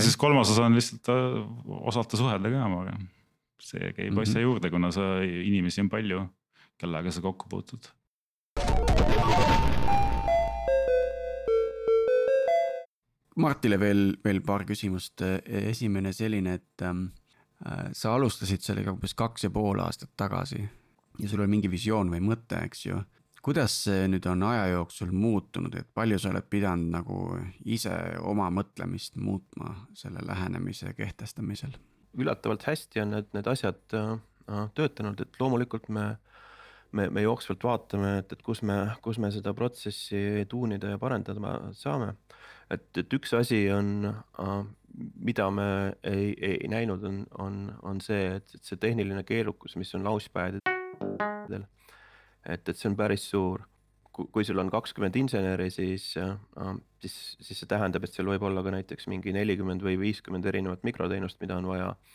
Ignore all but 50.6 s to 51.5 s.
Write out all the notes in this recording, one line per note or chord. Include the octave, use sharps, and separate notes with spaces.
F#4
G1
G#3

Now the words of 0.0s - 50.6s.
on siis kolmas osa on lihtsalt äh, osata suhelda ka omaga. see käib mm -hmm. asja juurde, kuna sa inimesi on palju, kellega sa kokku puutud Martile veel, veel paar küsimust, esimene selline, et ähm, äh, sa alustasid sellega umbes kaks ja pool aastat tagasi ja sul oli mingi visioon või mõte, eks ju. kuidas see nüüd on aja jooksul muutunud, et palju sa oled pidanud nagu ise oma mõtlemist muutma selle lähenemise kehtestamisel? üllatavalt hästi on need, need asjad äh, töötanud, et loomulikult me me, me jooksvalt vaatame, et, et kus me, kus me seda protsessi tuunida ja parendada saame et, et üks asi on, äh, mida me ei, ei näinud, on, on, on see, et, et see tehniline keerukus, mis on launchpad